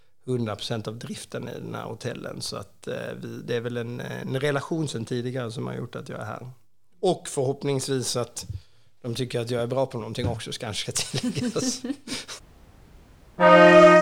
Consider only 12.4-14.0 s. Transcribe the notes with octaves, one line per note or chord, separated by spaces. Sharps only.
F3 D#4 D#5